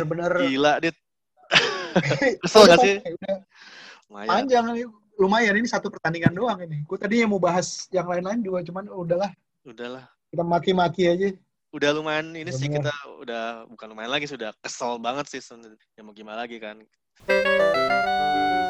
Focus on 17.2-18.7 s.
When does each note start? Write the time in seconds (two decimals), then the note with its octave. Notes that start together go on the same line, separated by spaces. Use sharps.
17.29 G3 C5
17.44 G3 C#5
17.58 E3 D5
17.73 C3 E5
17.89 G3 F5
18.03 G3 F#5
18.19 D3
18.33 G2
18.49 F#3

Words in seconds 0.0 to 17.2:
Bener-bener Gila, Dit. Kesel gak sih? Udah panjang nih. Lumayan ini satu pertandingan doang ini. Gue tadinya mau bahas yang lain-lain juga, cuman udahlah Udahlah. kita maki-maki aja. Udah lumayan ini sih Bener. kita udah bukan lumayan lagi sudah kesel banget sih. Ya mau gimana lagi kan?